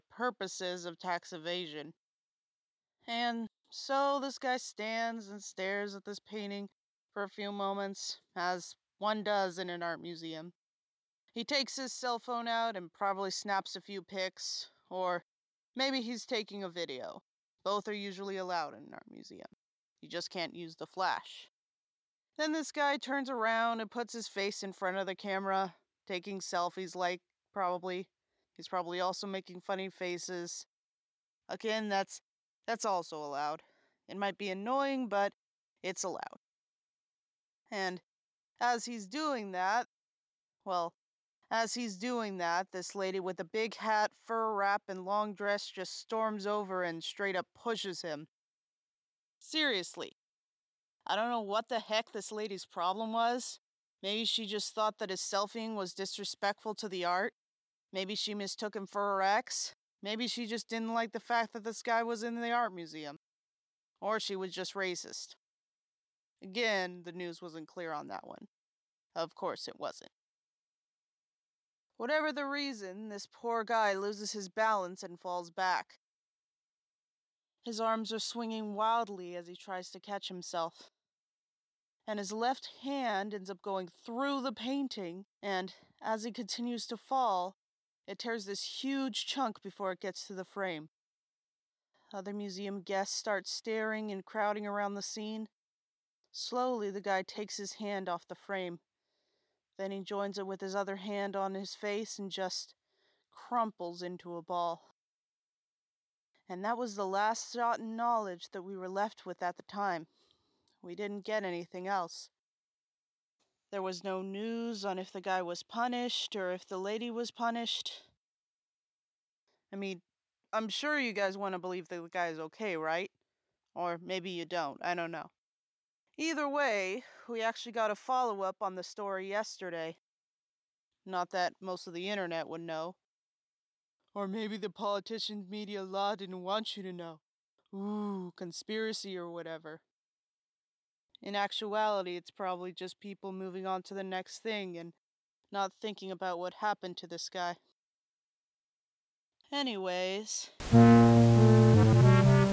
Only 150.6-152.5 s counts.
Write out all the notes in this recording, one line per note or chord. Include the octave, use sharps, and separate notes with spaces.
A#2 A#3
A3
G#2
A2
A#2
B2 G3
C3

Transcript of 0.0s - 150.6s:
purposes of tax evasion. And so this guy stands and stares at this painting for a few moments, as one does in an art museum. He takes his cell phone out and probably snaps a few pics, or maybe he's taking a video. Both are usually allowed in an art museum. You just can't use the flash. Then this guy turns around and puts his face in front of the camera, taking selfies, like, probably. He's probably also making funny faces. Again, that's that's also allowed. It might be annoying, but it's allowed. And as he's doing that, well, as he's doing that, this lady with a big hat, fur wrap, and long dress just storms over and straight up pushes him. Seriously. I don't know what the heck this lady's problem was. Maybe she just thought that his selfieing was disrespectful to the art. Maybe she mistook him for her ex. Maybe she just didn't like the fact that this guy was in the art museum. Or she was just racist. Again, the news wasn't clear on that one. Of course it wasn't. Whatever the reason, this poor guy loses his balance and falls back. His arms are swinging wildly as he tries to catch himself. And his left hand ends up going through the painting, and as he continues to fall, it tears this huge chunk before it gets to the frame. Other museum guests start staring and crowding around the scene. Slowly, the guy takes his hand off the frame. Then he joins it with his other hand on his face and just crumples into a ball. And that was the last shot in knowledge that we were left with at the time. We didn't get anything else. There was no news on if the guy was punished or if the lady was punished. I mean, I'm sure you guys want to believe the guy is okay, right? Or maybe you don't. I don't know. Either way, we actually got a follow up on the story yesterday. Not that most of the internet would know. Or maybe the politicians media law didn't want you to know. Ooh, conspiracy or whatever. In actuality, it's probably just people moving on to the next thing and not thinking about what happened to this guy. Anyways,